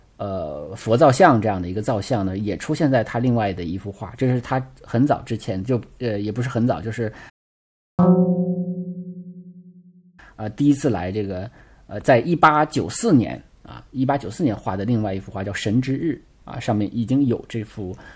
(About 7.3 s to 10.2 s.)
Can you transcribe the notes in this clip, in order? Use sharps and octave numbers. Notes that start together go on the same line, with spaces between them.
F3 F#3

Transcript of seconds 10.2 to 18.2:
呃第一次来这个呃，在一八九四年啊，一八九四年画的另外一幅画叫《神之日》啊，上面已经有这幅